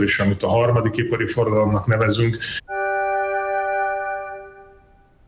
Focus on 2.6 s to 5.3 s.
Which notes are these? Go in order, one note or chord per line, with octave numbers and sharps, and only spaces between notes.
G4 D5 G5 F#6